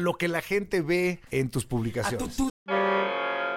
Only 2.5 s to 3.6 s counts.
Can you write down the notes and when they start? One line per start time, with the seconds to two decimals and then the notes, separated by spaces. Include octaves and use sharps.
2.69 F#2 C#3 F3 G3 A#3 C#4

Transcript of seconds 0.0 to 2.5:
lo que la gente ve en tus A tu publicaciones? tú